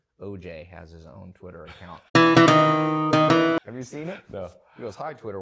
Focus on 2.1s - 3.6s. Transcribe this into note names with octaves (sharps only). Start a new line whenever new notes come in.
E3
E3
D#3
D#3
E3